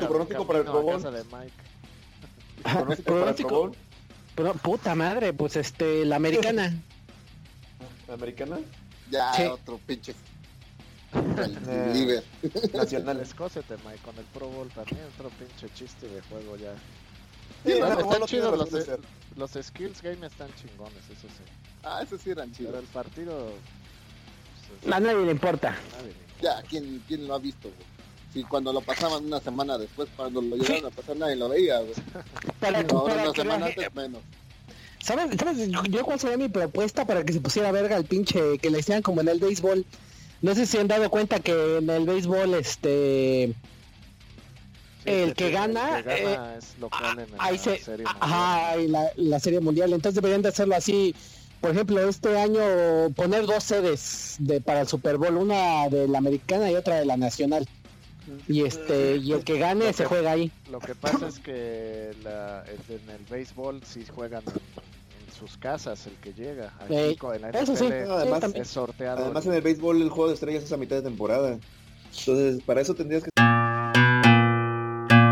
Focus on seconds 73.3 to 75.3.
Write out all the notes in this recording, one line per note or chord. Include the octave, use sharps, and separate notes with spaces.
A#2
B2
A#2
A#2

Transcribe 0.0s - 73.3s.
tu pronóstico para el Pro ¿Pronóstico, pronóstico pero, puta madre, pues este, la americana. ¿La americana? Ya, sí. otro pinche líder. Nacional. Escócete, Mike, con el Pro Bowl también, otro pinche chiste de juego ya. Sí, están chidos los, los, skills game están chingones, eso sí. Ah, eso sí eran chidos. Pero el partido... Pues, a nadie le importa. Ya, ¿quién, ¿quién lo ha visto, güey? Si cuando lo pasaban una semana después, cuando lo llegaron a pasar nadie lo veía, güey. Para, ahora una semana antes menos. ¿Sabes, ¿Sabes? Yo cuál sería mi propuesta para que se pusiera verga el pinche, que le hicieran como en el béisbol. No sé si han dado cuenta que en el béisbol, este... el, que, gana, eh, es local en la serie ajá, la, la, serie mundial. Entonces deberían de hacerlo así. Por ejemplo, este año poner dos sedes de, para el Super Bowl, una de la americana y otra de la nacional. Y este y el que gane se juega ahí. Lo que pasa es que la, en el béisbol si juegan sus casas el que llega. Aquí en la NFL sí, además, es sorteado. Además en el béisbol el juego de estrellas es a mitad de temporada. Entonces, para eso tendrías que